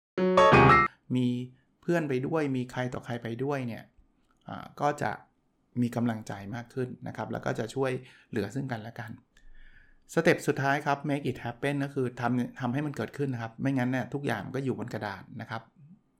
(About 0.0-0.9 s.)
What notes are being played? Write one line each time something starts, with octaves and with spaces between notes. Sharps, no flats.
F#3
A4 C#5 D#5 A5 C#6
D#1 C#2 C3 G#4 C#6 D#7
D6 E6 A#6 C7